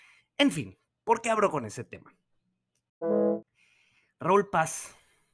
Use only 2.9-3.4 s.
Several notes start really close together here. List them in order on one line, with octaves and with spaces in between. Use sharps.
E3 G#3 A2